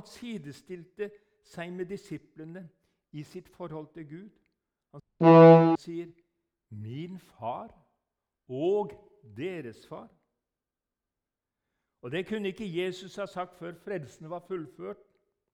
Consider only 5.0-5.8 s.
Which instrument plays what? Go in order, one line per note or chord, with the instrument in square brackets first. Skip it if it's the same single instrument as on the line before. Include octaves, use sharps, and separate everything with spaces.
[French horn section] E3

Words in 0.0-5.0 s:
sidestilte seg med disiplene i sitt forhold til Gud. Han